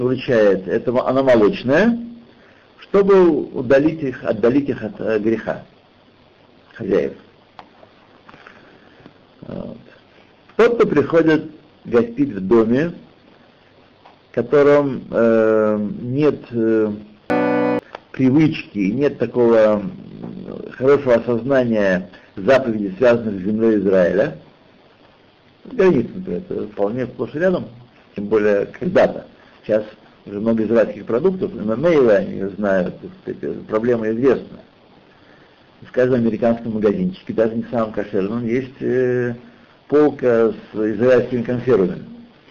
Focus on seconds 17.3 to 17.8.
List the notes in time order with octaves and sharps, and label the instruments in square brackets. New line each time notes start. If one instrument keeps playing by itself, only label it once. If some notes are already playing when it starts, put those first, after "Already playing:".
Already playing: [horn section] B2 F#3 B3 D4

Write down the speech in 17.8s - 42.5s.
привычки, нет такого хорошего осознания заповедей, связанных с землей Израиля, границ, например, это вполне сплошь и рядом, тем более когда-то. Сейчас уже много израильских продуктов, на мейлы они знают, эти проблема известна. В каждом американском магазинчике, даже не самом кошерном, есть э, полка с израильскими консервами.